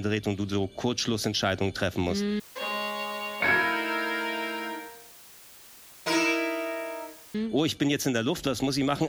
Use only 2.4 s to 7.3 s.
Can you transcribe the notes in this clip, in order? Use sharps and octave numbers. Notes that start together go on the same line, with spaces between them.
G#3 C#5
A3 D#4 E4 A#4 F5 G5 G#6 C#7
D#4 E4 A#4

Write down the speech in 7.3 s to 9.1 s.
Oh, ich bin jetzt in der Luft, was muss ich machen?